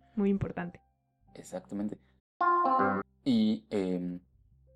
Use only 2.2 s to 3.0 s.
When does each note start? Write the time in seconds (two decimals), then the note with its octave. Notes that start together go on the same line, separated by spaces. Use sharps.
2.41 F4
2.65 C4
2.79 G2